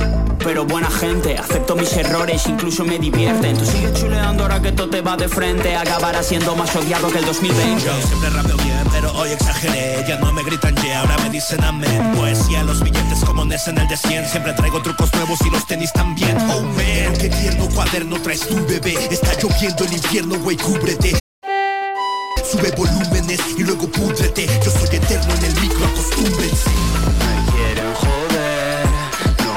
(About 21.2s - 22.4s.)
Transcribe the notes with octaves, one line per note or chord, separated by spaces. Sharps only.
G4
B5